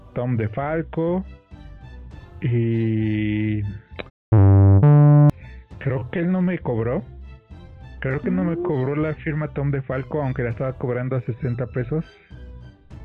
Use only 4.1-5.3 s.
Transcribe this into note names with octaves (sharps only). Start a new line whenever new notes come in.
A2
G2
D3